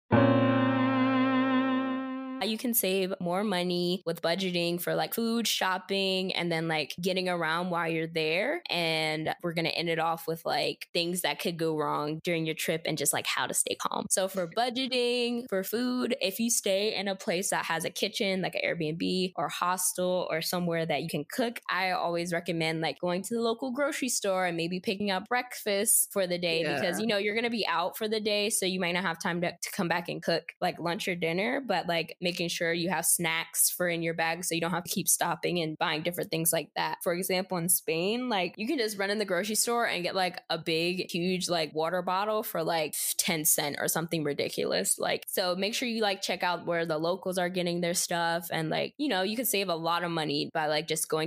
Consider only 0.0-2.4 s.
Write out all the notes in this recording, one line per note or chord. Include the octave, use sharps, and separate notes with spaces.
A#2 C4 C#4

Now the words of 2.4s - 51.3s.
you can save more money with budgeting for like food, shopping, and then like getting around while you're there. And we're going to end it off with like things that could go wrong during your trip and just like how to stay calm. So, for budgeting for food, if you stay in a place that has a kitchen, like an Airbnb or hostel or somewhere that you can cook, I always recommend like going to the local grocery store and maybe picking up breakfast for the day Yeah. because you know you're going to be out for the day so you might not have time to, to come back and cook like lunch or dinner but like making sure you have snacks for in your bag so you don't have to keep stopping and buying different things like that for example in spain like you can just run in the grocery store and get like a big huge like water bottle for like 10 cent or something ridiculous. Like so make sure you like check out where the locals are getting their stuff and like you know you can save a lot of money by like just going